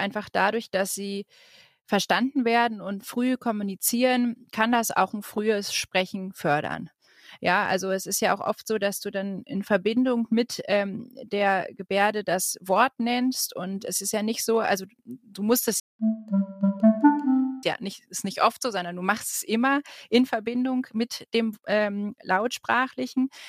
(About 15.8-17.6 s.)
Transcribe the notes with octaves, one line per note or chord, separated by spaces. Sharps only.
A3
G3
G3
A3
D4
C4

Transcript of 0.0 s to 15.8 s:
einfach dadurch, dass sie verstanden werden und früh kommunizieren, kann das auch ein frühes Sprechen fördern. Ja, also es ist ja auch oft so, dass du dann in Verbindung mit ähm, der Gebärde das Wort nennst und es ist ja nicht so, also du musst es